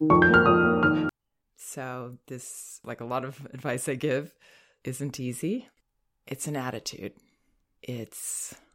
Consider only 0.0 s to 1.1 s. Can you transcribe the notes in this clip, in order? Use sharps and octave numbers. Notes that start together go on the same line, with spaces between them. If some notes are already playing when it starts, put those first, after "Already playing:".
Already playing: D#3
F2 C#6
G6
A#3 F6
F2 D#6
A#3
D#3 F6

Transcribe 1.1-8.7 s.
So, this, like a lot of advice I give, isn't easy it's an attitude. It's